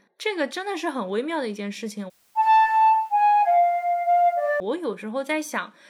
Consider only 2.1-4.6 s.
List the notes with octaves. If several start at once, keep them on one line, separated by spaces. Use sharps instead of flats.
A5
G#5
F5
F5
D5